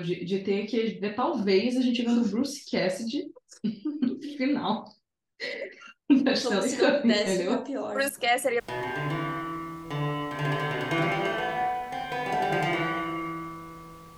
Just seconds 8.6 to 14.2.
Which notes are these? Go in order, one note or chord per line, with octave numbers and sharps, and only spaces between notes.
B2
C3
D3
E3
D3
C3
D3
C3
D3
C3
B2
C3
E3
G3
F3
G3
A3
B3
C4
B3
G3
A3
G3
F3
F3
E3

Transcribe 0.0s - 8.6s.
De, de ter que, de, talvez, a gente vendo o Bruce Cassidy no final da como se Stanley não Cup, pudesse entendeu? ficar pior. Bruce Cassidy